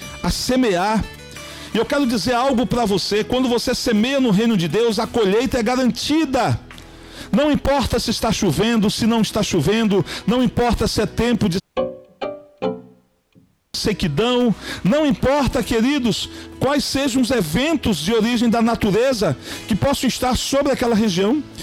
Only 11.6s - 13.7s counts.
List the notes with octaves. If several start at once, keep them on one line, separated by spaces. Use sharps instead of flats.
B3 D4 F#4 C5 C#5
D4 G4 D5 D#5 F5 G5
B1 C4 A4 F5 B5